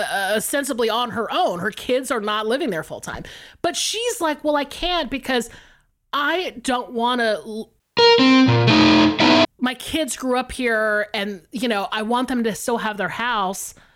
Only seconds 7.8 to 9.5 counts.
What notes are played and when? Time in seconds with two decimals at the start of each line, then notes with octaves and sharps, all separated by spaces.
7.99 A#4
8.19 C4
8.48 A#2
8.67 A3 D#4
9.20 B3 D#4 E4 E5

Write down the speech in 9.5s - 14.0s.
My kids grew up here, and you know, I want them to still have their house,